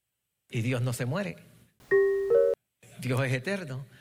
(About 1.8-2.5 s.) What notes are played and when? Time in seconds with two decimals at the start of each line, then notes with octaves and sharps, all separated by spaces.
1.91 G4 A#6
2.30 A#4 C#5